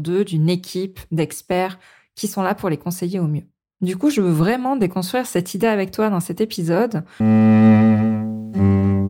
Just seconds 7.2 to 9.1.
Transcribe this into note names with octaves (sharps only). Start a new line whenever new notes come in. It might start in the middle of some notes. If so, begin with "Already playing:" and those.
Already playing: A2
G2